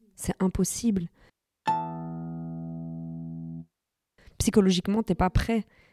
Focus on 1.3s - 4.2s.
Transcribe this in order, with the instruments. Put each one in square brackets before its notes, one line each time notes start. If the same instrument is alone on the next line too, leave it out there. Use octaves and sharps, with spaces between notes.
[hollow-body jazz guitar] E2 A5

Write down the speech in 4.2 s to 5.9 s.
Psychologiquement, t'es pas prêt.